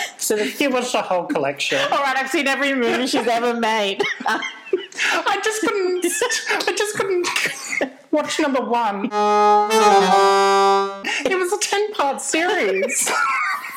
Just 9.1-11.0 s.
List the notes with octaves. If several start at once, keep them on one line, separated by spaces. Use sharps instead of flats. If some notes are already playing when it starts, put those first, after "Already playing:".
Already playing: G#3 G#4
A3 A4
G#3 G#4
G3 G4
F#3 F#4
G3 G4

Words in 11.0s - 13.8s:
It was a ten-part series.